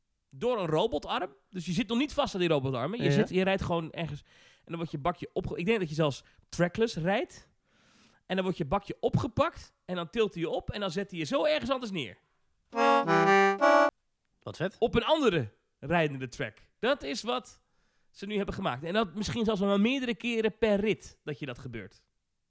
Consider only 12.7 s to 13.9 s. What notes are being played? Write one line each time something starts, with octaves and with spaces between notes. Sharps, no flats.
A#3 C#4
E3 G3
G3
C#4 D4 E4